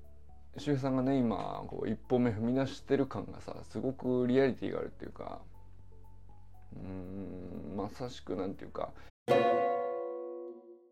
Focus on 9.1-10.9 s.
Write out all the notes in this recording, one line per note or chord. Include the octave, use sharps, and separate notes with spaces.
B3 F4 C#5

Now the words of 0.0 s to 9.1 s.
周平さんがね今こう一歩目踏み出してる感がさすごくリアリティがあるっていうかうんまさしくなんていうか